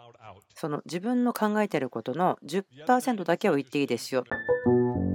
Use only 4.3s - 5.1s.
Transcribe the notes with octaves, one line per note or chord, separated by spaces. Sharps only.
A6
B4
B2
F#1